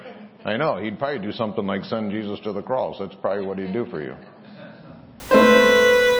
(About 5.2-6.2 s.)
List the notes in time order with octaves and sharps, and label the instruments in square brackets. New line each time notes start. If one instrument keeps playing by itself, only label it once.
[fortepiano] A3 C5 [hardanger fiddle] B4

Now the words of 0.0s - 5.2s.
I know, he'd probably do something like send Jesus to the cross. That's probably what he'd do for you.